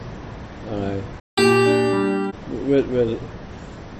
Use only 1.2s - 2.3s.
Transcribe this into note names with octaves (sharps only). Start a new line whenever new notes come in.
A#2 G4
D4
G3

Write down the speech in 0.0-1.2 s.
All right.